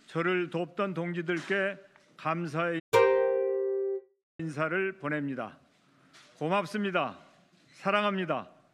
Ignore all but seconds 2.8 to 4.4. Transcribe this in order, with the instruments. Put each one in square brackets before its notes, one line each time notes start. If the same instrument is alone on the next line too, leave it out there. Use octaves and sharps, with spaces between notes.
[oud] G4 A#4 C5